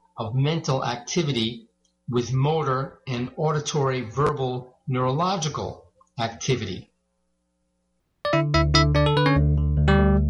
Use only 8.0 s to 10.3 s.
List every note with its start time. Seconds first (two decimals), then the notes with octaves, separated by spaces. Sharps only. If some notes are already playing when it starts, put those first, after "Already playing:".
8.25 D5
8.33 D3 E4 E5
8.54 D2 E4 E5
8.74 D3 E4 E5
8.95 D3 D4 D5
9.06 A4
9.16 D3 B4
9.26 C#4 C#5
9.36 D2
9.58 D3
9.78 D2
9.88 G3 G4
9.99 D2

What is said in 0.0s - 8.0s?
of mental activity with motor and auditory verbal neurological activity.